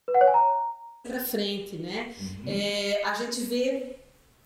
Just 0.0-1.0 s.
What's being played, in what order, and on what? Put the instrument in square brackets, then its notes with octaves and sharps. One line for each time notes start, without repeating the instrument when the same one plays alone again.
[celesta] B4
F#5
C#5
G#5
A#5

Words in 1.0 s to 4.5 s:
para frente, né? Uhum. É, a gente vê